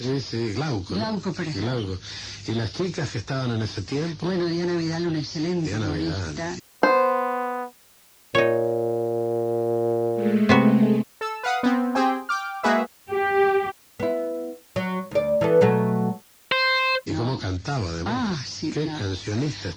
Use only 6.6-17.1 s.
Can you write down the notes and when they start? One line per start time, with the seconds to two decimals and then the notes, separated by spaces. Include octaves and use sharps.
6.83 B3 C5
8.35 A#2 D#4 C#5
10.14 G#3 A3
10.49 C3 B3 F#4
11.21 A4 E6
11.43 B4 F5 F#5 D#6
11.63 B3 C4
11.95 C4 G4 G#4 C5 G5
12.29 G5 D6 F6
12.63 G#3 A#3 F#4 G#4 B4 E5
13.11 G4
14.00 B3 E4
14.76 F#3
15.11 D2 D5
15.41 E3 B3 A4
15.61 B2 F#3 A3
16.52 C5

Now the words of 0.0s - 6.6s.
Sí, sí, Glauco. Glauco, por ejemplo. Glauco. Y las chicas que estaban en ese tiempo. Bueno, Diana Vidal, una excelente Diana Vidal.